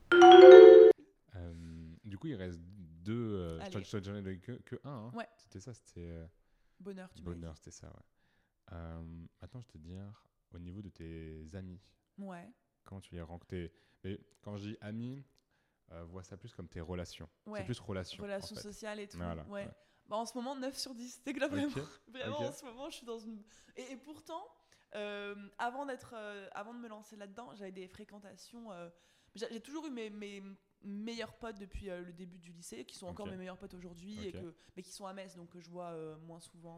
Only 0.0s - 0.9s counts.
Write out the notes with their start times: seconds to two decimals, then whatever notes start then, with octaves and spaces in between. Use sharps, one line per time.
0.12 F4
0.22 F#5
0.32 F#4
0.42 C5
0.52 A4